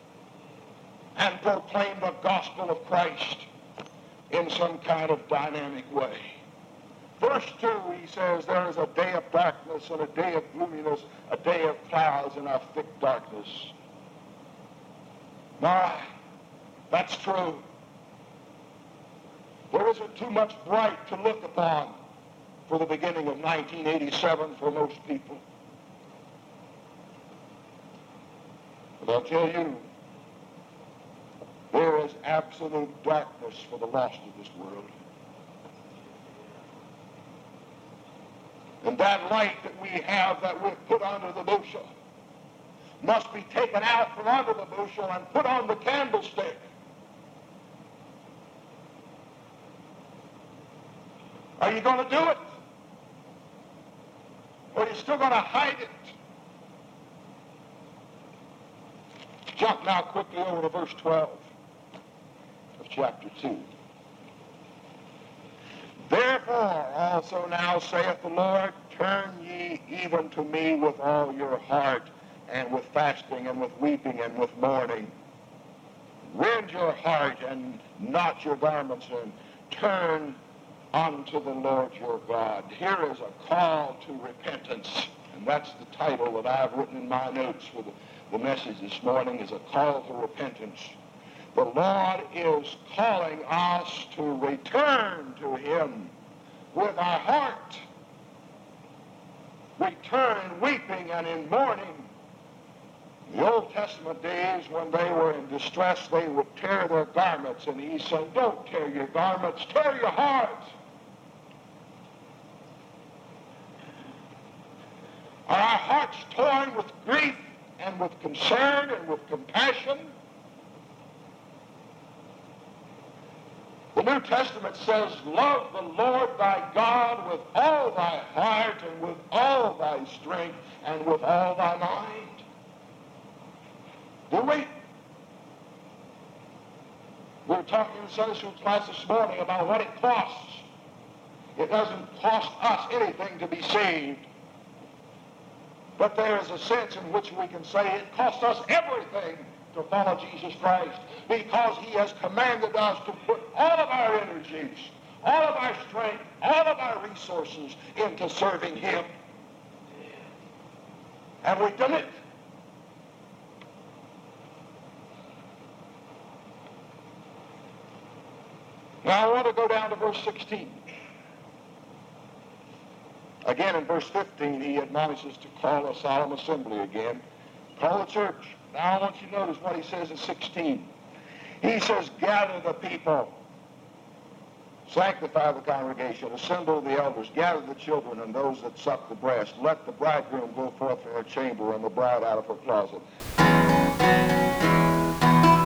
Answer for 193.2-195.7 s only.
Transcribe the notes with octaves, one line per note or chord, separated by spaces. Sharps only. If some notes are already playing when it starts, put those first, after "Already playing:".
F#2 C#3 E3 G#3 B3 C#4
C#4
E2 B2 F#3 B3
C#4
E2 E3 G#3
E2 B2 B3
E4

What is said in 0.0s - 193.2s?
and proclaim the gospel of Christ in some kind of dynamic way. Verse 2, he says, there is a day of darkness and a day of gloominess, a day of clouds and a thick darkness. Now, that's true. There isn't too much bright to look upon for the beginning of 1987 for most people. But I'll tell you, there is absolute darkness for the lost of this world. And that light that we have that we've put under the bushel must be taken out from under the bushel and put on the candlestick. Are you going to do it? Or are you still going to hide it? Jump now quickly over to verse 12 of chapter 2. Therefore also now saith the Lord, turn ye even to me with all your heart, and with fasting, and with weeping, and with mourning. Rend your heart and not your garments, and turn unto the Lord your God. Here is a call to repentance, and that's the title that I've written in my notes for the, the message this morning, is a call to repentance. The Lord is calling us to return to him with our heart. Return weeping and in mourning. In the Old Testament days, when they were in distress, they would tear their garments, and he said, don't tear your garments, tear your heart. Are our hearts torn with grief and with concern and with compassion? The New Testament says, Love the Lord thy God with all thy heart and with all thy strength and with all thy mind. Do we? We were talking in Sunday school class this morning about what it costs. It doesn't cost us anything to be saved. But there is a sense in which we can say it cost us everything to follow Jesus Christ because he has commanded us to put all of our energies, all of our strength, all of our resources into serving him. Have we done it? Now I want to go down to verse 16. Again in verse 15 he admonishes to call a solemn assembly again. Call the church. Now I want you to notice what he says in 16. He says, gather the people. Sanctify the congregation, assemble the elders, gather the children and those that suck the breast. Let the bridegroom go forth from her chamber and the bride out of her closet.